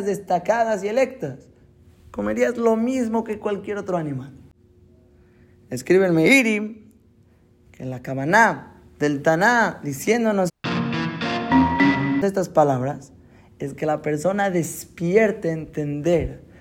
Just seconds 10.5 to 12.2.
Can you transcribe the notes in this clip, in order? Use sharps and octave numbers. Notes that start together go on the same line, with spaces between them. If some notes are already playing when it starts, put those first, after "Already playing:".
C#3 F3 A#3
E3
A#3 C#4 F4
E2 C4
C#3 G3 C#4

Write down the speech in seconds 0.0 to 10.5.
destacadas y electas. Comerías lo mismo que cualquier otro animal. Escribe el Meiri que la Kabaná del Taná diciéndonos